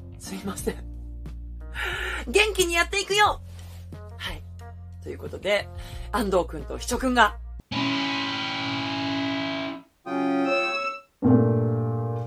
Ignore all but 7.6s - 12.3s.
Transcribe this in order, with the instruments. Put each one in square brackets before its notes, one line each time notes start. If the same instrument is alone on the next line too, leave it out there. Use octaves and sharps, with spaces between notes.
[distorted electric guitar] C#4 E4
[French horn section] C#3 F#3 C#4 [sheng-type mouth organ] F4 G5 D#6
[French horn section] C#5 [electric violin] E6
[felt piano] G2 A#2 A3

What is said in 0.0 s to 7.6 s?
すいません。元気にやっていくよはい。ということで、安藤くんと秘書くんが